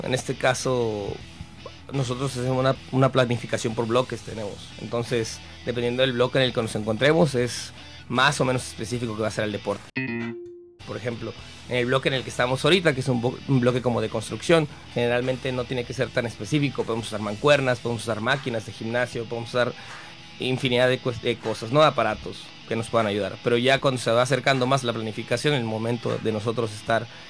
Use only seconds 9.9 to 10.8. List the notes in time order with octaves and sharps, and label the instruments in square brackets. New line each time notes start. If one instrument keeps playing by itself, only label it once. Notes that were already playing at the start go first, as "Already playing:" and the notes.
[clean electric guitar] C3
[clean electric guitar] A#2 [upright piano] F4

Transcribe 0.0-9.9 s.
En este caso, nosotros hacemos una, planificación por bloques, tenemos. Entonces, dependiendo del bloque en el que nos encontremos, es más o menos específico que va a ser el deporte.